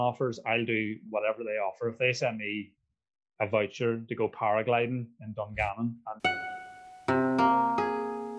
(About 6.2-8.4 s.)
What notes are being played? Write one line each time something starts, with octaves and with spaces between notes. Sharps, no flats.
F#5
C3
A#3
G#4